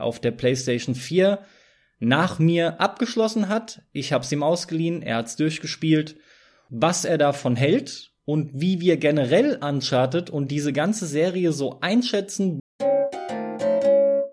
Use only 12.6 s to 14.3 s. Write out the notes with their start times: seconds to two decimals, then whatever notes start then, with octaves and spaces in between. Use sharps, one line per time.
12.80 D#3 C4 C#4
13.12 F#4 G4 D#5 F5 F#5
13.28 D#3 A3 A#3 C4 D#4 F4
13.59 F3 A3 C#4 D#4 E4
13.81 G#3 C#4